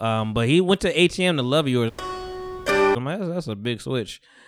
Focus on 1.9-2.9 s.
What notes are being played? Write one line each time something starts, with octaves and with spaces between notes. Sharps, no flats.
F#4
G3 D4 G5